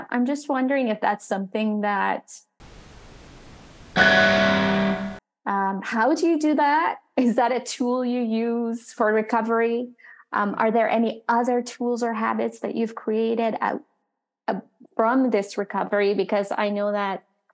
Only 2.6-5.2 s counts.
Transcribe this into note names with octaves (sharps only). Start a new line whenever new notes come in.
G3 C#5 E5 F#5 F#6 G#6